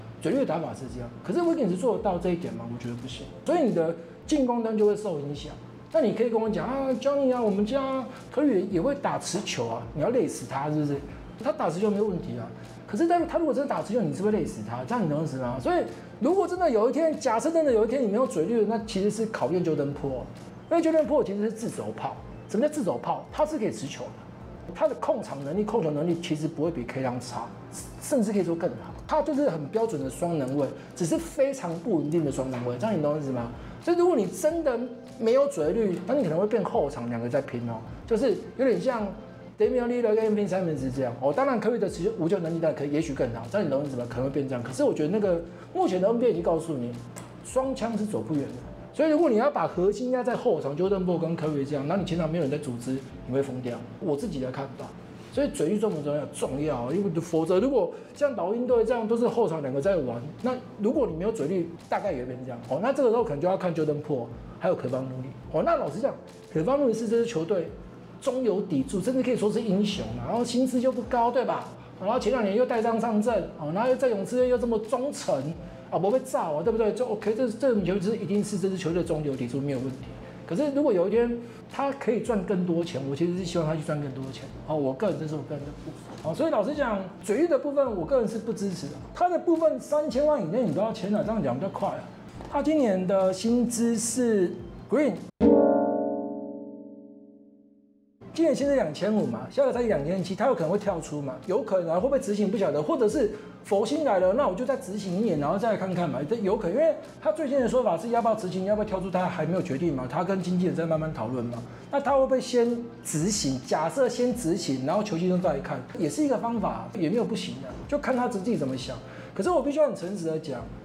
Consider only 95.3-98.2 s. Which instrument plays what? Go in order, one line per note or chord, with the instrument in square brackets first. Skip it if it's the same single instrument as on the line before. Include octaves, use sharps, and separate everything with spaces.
[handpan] G#3 A#3 C#4 D4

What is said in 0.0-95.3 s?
嘴绿的打法是这样。可是 Wiggins 做得到这一点吗？我觉得不行，所以你的进攻端就会受影响。那你可以跟我讲啊，Johnny 啊，我们家科瑞也会打持球啊，你要累死他是不是？他打持球没有问题啊。可是，但他如果真的打持久，你是不是累死他？这样你懂意思吗？所以，如果真的有一天，假设真的有一天你没有嘴绿，那其实是考验 Jordan Poole，因为 Jordan Poole 其实是自走炮。什么叫自走炮？他是可以持球的，他的控场能力、控球能力其实不会比 K 当差，甚至可以说更好。他就是很标准的双能位，只是非常不稳定的双能位。这样你懂意思吗？所以，如果你真的没有嘴绿，那你可能会变后场两个在拼哦，就是有点像。Damian l i l l a r 跟 a n t h n Simons 是这样哦，当然科比的持球无球能力当然可以，也许更好。这样你懂意思吗？可能会变这样。可是我觉得那个 目前的 NBA 已经告诉你，双枪是走不远的。所以如果你要把核心压在后场，Jordan Poole 跟科比这样，那你前场没有人在组织，你会疯掉。我自己来看不到。所以嘴绿重不重要？重要，因为否则如果像老鹰队这样都是后场两个在玩，那如果你没有嘴绿，大概也会变这样哦。那这个时候可能就要看 Jordan Poole 还有可方努力哦。那老实讲，可方努力是这支球队。中游砥柱，甚至可以说是英雄。然后薪资又不高，对吧？然后前两年又带伤上阵，哦，然后又在勇士队又这么忠诚，啊，不会造啊，对不对？就 OK，这这种球就是一定是这支球队中流砥柱没有问题。可是如果有一天他可以赚更多钱，我其实是希望他去赚更多钱。哦，我个人这是我个人的部分。哦，所以老实讲，嘴绿的部分，我个人是不支持的。他的部分三千万以内你都要签了，这样讲比较快啊。他今年的薪资是 Green。